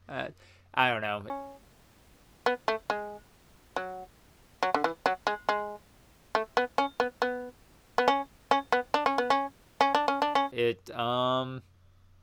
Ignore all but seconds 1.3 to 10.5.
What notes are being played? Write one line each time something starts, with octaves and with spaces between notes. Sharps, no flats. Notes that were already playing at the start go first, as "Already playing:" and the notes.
Already playing: C#4
B3
A3
G#3
F#3
F#3
D3
E3
F#3
G#3
G#3
A3
B3
C#4
B3
B3
B3
C#4
C#4
B3
D4
C#4
B3
C#4
C#4
D4
C#4
D4
C#4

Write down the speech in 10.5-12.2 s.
It um